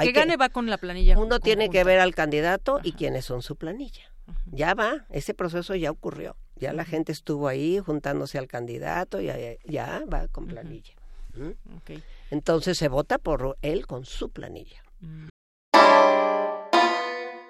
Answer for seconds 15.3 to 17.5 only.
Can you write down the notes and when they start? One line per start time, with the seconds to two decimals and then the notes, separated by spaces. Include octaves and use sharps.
15.74 G3 G#3 D4 E4 C#5
16.73 B3 F4